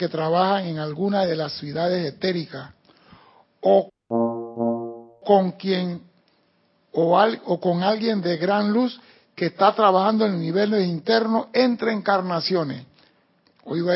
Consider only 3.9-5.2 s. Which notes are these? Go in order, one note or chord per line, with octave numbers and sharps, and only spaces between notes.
A#2
A#2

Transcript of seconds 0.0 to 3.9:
que trabaja en alguna de las ciudades etéricas, o